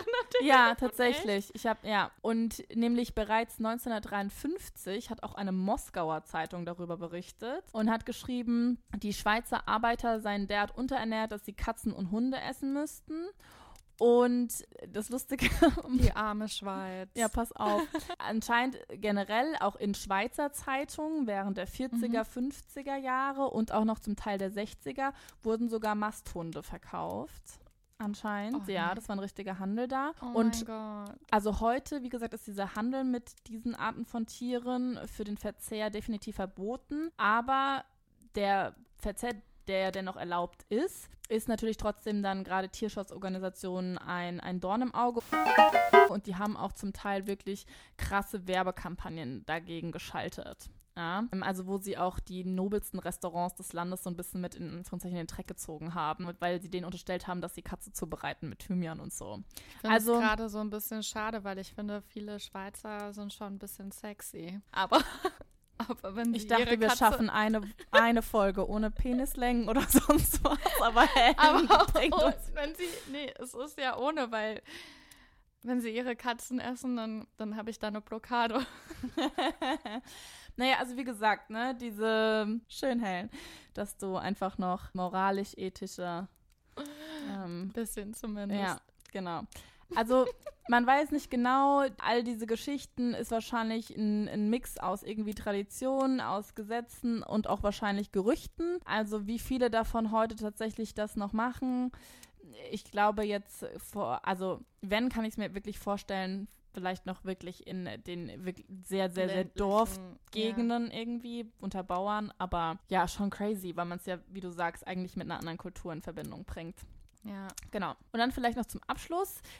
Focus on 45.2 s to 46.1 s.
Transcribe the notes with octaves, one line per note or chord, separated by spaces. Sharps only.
D#4 F#5
B4 G5 A5
D#4 D#5 G#5 A#5
B4 D5 F5
G4 G#4 F5 B5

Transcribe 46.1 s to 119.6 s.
und die haben auch zum Teil wirklich krasse Werbekampagnen dagegen geschaltet. Ja, also wo sie auch die nobelsten Restaurants des Landes so ein bisschen mit in Anführungszeichen den Dreck gezogen haben, weil sie denen unterstellt haben, dass sie Katze zubereiten mit Thymian und so. Ich finde Also- gerade so ein bisschen schade, weil ich finde, viele Schweizer sind schon ein bisschen sexy. Aber, aber wenn sie Ich dachte, ihre wir Katze, schaffen eine, eine Folge ohne Penislängen oder sonst was. Aber hey, Aber uns. wenn sie, nee, es ist ja ohne, weil wenn sie ihre Katzen essen, dann, dann habe ich da eine Blockade. Naja, also wie gesagt, ne, diese Schönhellen, dass du einfach noch moralisch-ethischer. Ähm, bisschen zumindest. ja, genau. Also man weiß nicht genau, all diese Geschichten ist wahrscheinlich ein, ein Mix aus irgendwie Traditionen, aus Gesetzen und auch wahrscheinlich Gerüchten. Also wie viele davon heute tatsächlich das noch machen, ich glaube jetzt vor, also wenn kann ich es mir wirklich vorstellen, vielleicht noch wirklich in den wirklich sehr, sehr, sehr Dorfgegenden irgendwie unter Bauern. Aber ja, schon crazy, weil man es ja, wie du sagst, eigentlich mit einer anderen Kultur in Verbindung bringt. Ja. Genau. Und dann vielleicht noch zum Abschluss